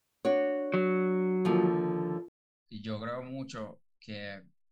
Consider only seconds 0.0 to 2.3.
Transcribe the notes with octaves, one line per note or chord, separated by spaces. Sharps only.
D4 F#4 C#5
F#3
D#2 D3 F3